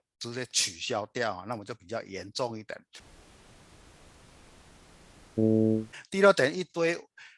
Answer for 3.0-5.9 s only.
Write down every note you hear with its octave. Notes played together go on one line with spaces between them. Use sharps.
A2